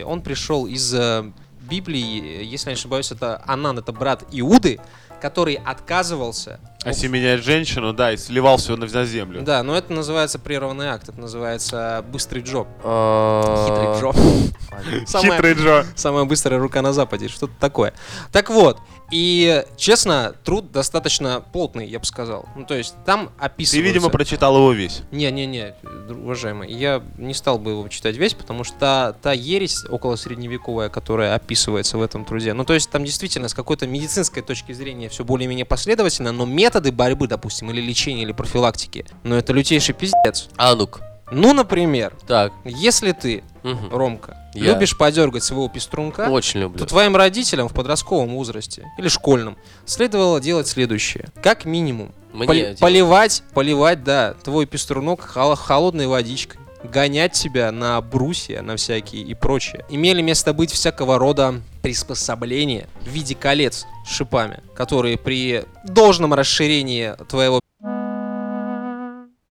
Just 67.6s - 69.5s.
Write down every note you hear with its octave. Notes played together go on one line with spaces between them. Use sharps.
G#3 B3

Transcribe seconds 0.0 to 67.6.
Он пришел из э, Библии. Если я не ошибаюсь, это Анан, это брат Иуды, который отказывался Осеменять женщину, да, и сливал все на, землю. Да, но это называется прерванный акт, это называется быстрый джоб. А, Хитрый джоб. Самая, Хитрый Джо. самая быстрая рука на западе, что-то такое. Так вот, и честно, труд достаточно плотный, я бы сказал. Ну, то есть там Ты, описываются... видимо, прочитал его весь. Не-не-не, уважаемый, я не стал бы его читать весь, потому что та, та ересь около средневековая, которая описывается в этом труде, ну то есть там действительно с какой-то медицинской точки зрения все более-менее последовательно, но методы борьбы, допустим, или лечения, или профилактики, ну это лютейший пиздец. А ну-ка. Ну, например, Так. если ты, мгм. Ромка, Я. любишь подергать своего пеструнка, Очень люблю. то твоим родителям в подростковом возрасте или школьном следовало делать следующее. Как минимум, Мне Поли- делать. поливать, поливать, да, твой пеструнок хол- холодной водичкой. Гонять тебя на брусья, на всякие и прочее. Имели место быть всякого рода приспособления в виде колец шипами, которые при должном расширении твоего